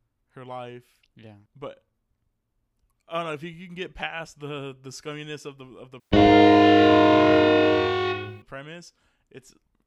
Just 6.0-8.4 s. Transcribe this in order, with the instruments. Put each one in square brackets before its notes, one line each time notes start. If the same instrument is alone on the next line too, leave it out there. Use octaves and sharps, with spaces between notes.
[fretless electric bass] G#2 [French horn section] D#4 A#4 [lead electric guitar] F#4 F5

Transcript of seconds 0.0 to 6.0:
her life. Yeah, but I don't know if you can get past the the scumminess of the of the